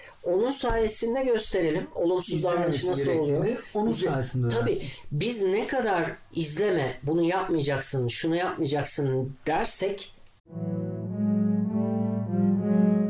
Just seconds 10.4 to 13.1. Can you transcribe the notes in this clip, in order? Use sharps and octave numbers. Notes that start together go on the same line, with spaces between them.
A2 E3 F#3
F#3 G#3
A2 G3 A3
F3 G3
F#3 G#3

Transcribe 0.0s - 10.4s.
Onun sayesinde gösterelim. Olumsuz davranış nasıl oluyor? Onun sayesinde Tabii biz ne kadar izleme bunu yapmayacaksın, şunu yapmayacaksın dersek